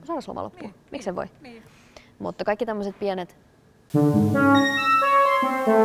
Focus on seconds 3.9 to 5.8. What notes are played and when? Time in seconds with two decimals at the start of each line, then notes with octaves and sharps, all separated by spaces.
3.94 D3
4.13 G#2
4.34 C#4
4.55 A#6
4.77 E6
5.02 C#5
5.25 C6
5.42 C4
5.66 A3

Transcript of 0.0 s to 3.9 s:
Sairausloma loppuu. Niin, Miksen voi? Niin. Mutta kaikki tämmöiset pienet,